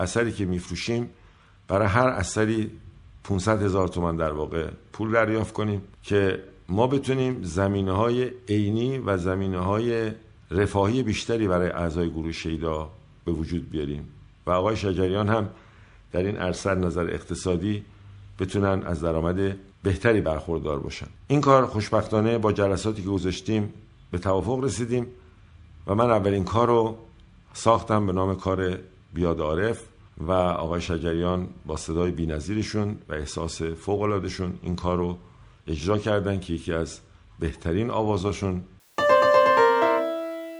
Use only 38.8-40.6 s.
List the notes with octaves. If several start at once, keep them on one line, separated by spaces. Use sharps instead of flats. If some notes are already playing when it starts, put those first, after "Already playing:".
D5
C5
D5
C5
C5
A#4
E4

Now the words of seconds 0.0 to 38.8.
اثری که میفروشیم برای هر اثری 500 هزار تومن در واقع پول دریافت کنیم که ما بتونیم زمینه های عینی و زمینه های رفاهی بیشتری برای اعضای گروه شیدا به وجود بیاریم. و آقای شجریان هم در این عرصه نظر اقتصادی بتونن از درآمد بهتری برخوردار باشن. این کار خوشبختانه با جلساتی که گذاشتیم به توافق رسیدیم و من اولین کار رو ساختم به نام کار بیاد عارف و آقای شجریان با صدای بینظیرشون و احساس فوقلادشون این کار رو اجرا کردن که یکی از بهترین آوازاشون